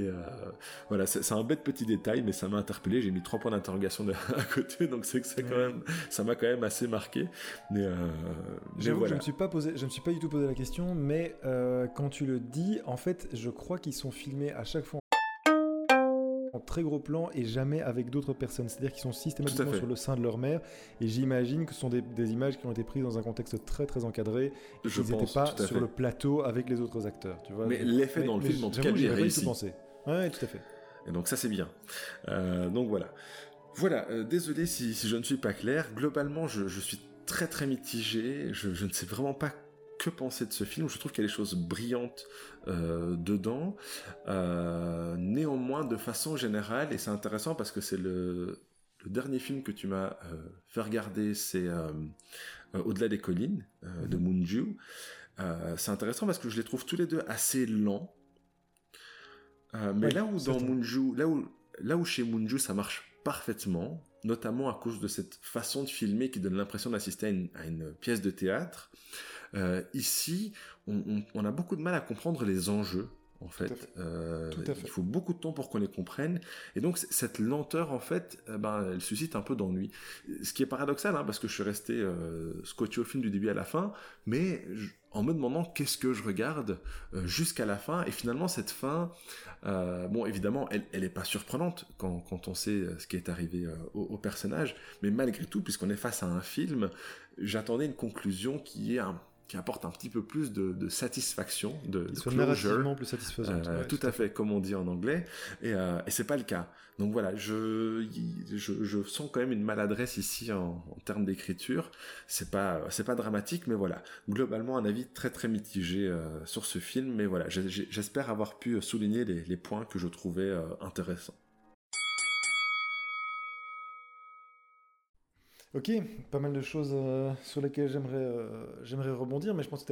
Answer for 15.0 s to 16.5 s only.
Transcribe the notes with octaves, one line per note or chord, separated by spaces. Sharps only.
A5
D#4
C4